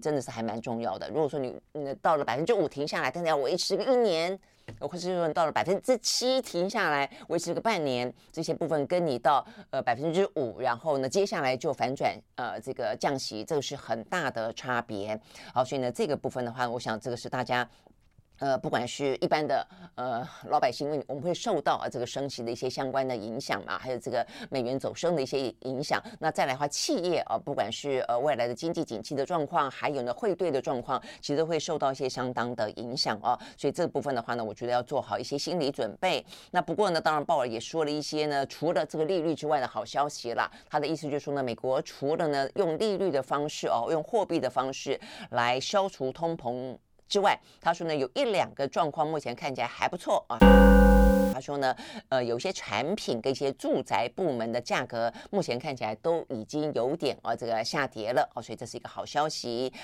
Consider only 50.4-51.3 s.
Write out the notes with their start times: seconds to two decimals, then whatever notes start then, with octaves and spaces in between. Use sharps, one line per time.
50.41 G#1 G3 C#4 B4 C5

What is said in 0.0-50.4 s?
真的是还蛮重要的。如果说你嗯到了百分之五停下来，但是要维持个一年，或者是说到了百分之七停下来维持个半年，这些部分跟你到呃百分之五，然后呢接下来就反转呃这个降息，这个是很大的差别。好，所以呢这个部分的话，我想这个是大家。呃，不管是一般的呃老百姓，因为我们会受到啊这个升息的一些相关的影响嘛，还有这个美元走升的一些影响。那再来的话，企业啊，不管是呃未来的经济景气的状况，还有呢汇兑的状况，其实会受到一些相当的影响啊。所以这部分的话呢，我觉得要做好一些心理准备。那不过呢，当然鲍尔也说了一些呢，除了这个利率之外的好消息啦。他的意思就是说呢，美国除了呢用利率的方式哦，用货币的方式来消除通膨。之外，他说呢，有一两个状况目前看起来还不错啊。